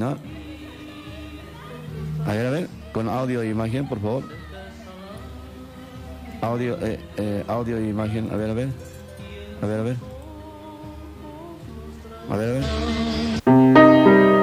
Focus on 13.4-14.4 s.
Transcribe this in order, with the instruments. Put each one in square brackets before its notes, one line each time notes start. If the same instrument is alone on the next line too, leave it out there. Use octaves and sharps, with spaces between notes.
[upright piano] C3
D#4
G3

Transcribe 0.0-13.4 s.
¿no? A ver, a ver, con audio e imagen, por favor. Audio, eh, eh, audio e imagen, a ver, a ver. A ver, a ver. A ver, a ver.